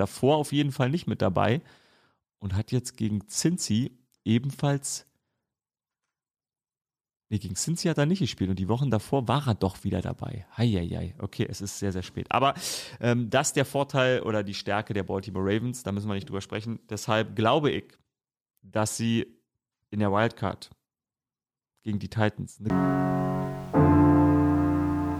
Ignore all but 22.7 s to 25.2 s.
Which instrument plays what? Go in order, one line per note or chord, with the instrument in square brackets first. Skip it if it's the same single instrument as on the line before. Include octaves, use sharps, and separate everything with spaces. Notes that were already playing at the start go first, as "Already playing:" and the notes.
Already playing: [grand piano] F#2 C#3 F#3
F2 D3 F3 A3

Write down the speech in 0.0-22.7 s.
davor auf jeden Fall nicht mit dabei und hat jetzt gegen Cincy ebenfalls Nee, gegen Cincy hat er nicht gespielt und die Wochen davor war er doch wieder dabei. Heieiei. Okay, es ist sehr, sehr spät. Aber ähm, das der Vorteil oder die Stärke der Baltimore Ravens, da müssen wir nicht drüber sprechen. Deshalb glaube ich, dass sie in der Wildcard gegen die Titans eine